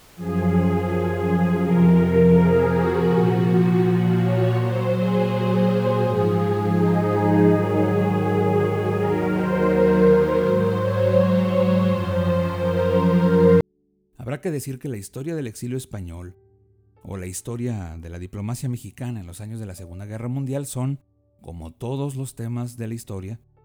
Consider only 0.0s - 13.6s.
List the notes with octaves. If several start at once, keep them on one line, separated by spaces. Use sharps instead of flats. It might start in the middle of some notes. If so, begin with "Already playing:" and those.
F#2 F3 G#4
G#4
G#4
F2 C3 F3 A#4
A#4
G#4
F#4
A#2 F3
F#4
C#5
A#2 F#3 C5
G#4
G#2 F3
D#4
G#2 D#3 F#3 G#4
D#2 D#3 F#3 A#4
C5
C5
A#4
G#2 F#3 C5
C#5
C#5
C#5
F#2 F3 C5
A#4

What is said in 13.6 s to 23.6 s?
habrá que decir que la historia del exilio español o la historia de la diplomacia mexicana en los años de la Segunda Guerra Mundial son como todos los temas de la historia,